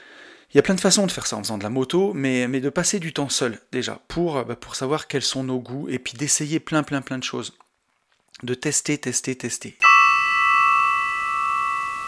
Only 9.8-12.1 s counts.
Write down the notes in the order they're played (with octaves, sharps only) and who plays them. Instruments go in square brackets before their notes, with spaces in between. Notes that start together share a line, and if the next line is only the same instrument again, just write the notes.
[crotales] C#6 D6 E6 B6 E7